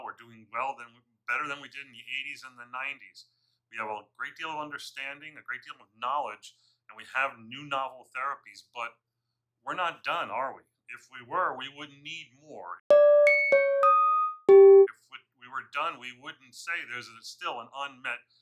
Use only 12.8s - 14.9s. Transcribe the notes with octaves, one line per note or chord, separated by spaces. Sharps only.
D5
C#7
C#5
D#6
G4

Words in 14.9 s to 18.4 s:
If we were done, we wouldn't say there's still an unmet